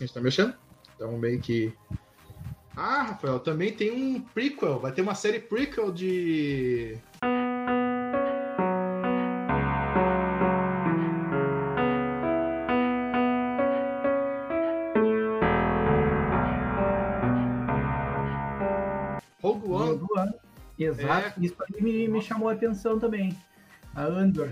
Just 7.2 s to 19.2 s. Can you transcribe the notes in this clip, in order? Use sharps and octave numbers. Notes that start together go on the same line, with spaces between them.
B3
B3
C#4
F#3
B3
C#2
F#3
F#3
E3
C#3
B3
E4
B3
B3
C#4
C#4
E4
A3
E1
D2
B1
G3
B2
C#2
C#2
G3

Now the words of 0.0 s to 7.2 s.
a gente está mexendo. Então, meio que. Ah, Rafael, também tem um prequel. Vai ter uma série prequel de